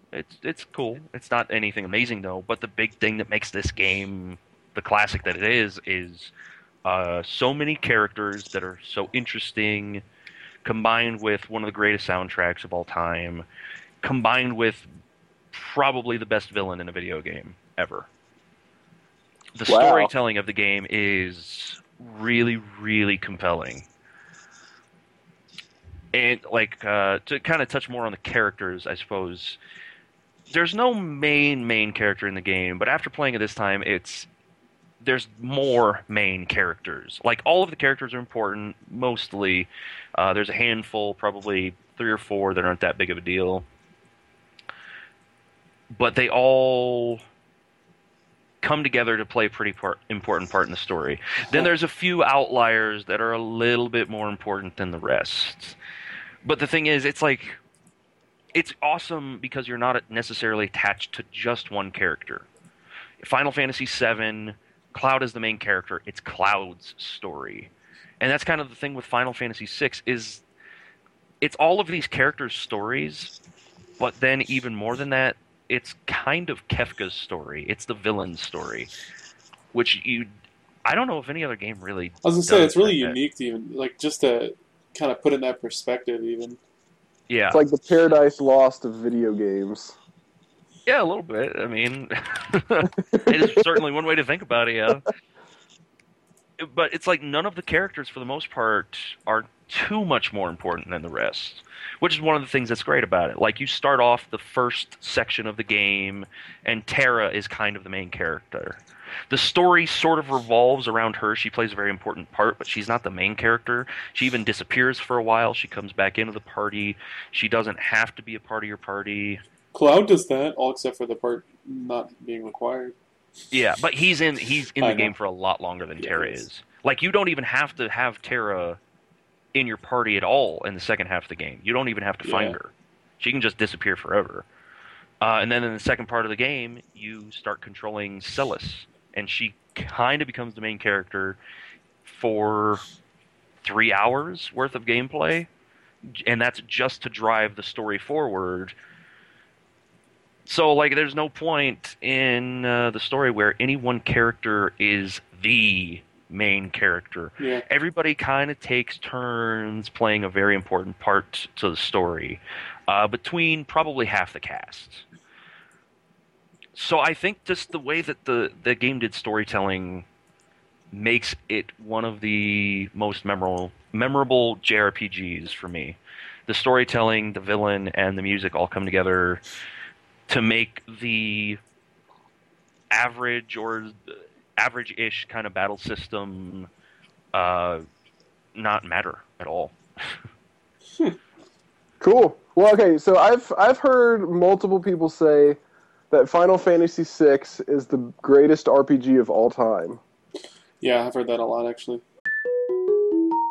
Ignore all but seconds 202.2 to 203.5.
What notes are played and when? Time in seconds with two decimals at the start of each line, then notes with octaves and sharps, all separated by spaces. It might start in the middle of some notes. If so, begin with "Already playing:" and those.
202.25 A6
202.45 B4
202.69 F#4
202.88 G#4
203.12 E4
203.31 A#5